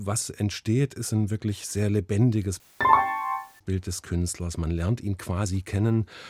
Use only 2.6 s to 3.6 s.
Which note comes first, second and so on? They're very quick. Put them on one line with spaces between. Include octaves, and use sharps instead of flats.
A6 C6 A5 C#6 G5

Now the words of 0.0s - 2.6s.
was entsteht, ist ein wirklich sehr lebendiges